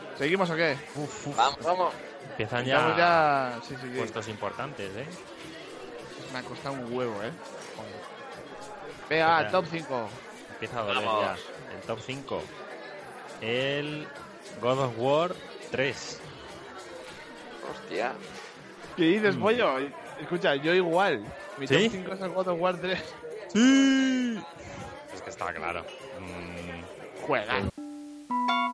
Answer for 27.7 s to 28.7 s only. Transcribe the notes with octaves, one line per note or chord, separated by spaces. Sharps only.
D4
B3 B5
F5 C#6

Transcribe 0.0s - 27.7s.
¿seguimos o qué? Vamos, vamos. Empiezan ya, ya... Sí, sí, sí. puestos importantes, ¿eh? Me ha costado un huevo, ¿eh? Venga, Espera. top 5. Empieza a doler Vamos. ya. El top 5. El God of War 3. Hostia. ¿Qué dices, Mm. pollo? Escucha, yo igual. Mi ¿Sí? top 5 es el God of War 3. ¡Sí! Es que está claro. Mm, juegazo.